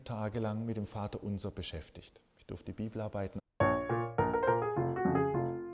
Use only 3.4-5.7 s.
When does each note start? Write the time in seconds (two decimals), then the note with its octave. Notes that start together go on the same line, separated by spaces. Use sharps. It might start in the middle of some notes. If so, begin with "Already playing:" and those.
3.60 A#1 C#5
3.90 A#2
4.18 A#1 A#4
4.33 A#4
4.43 C5
4.47 A#2 A#4
4.62 G#4
4.76 F1 F4
4.96 F#4
5.05 F2 C#3
5.15 G#4
5.34 F1 F4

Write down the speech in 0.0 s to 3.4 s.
Tage lang mit dem Vater Unser beschäftigt. Ich durfte die Bibelarbeiten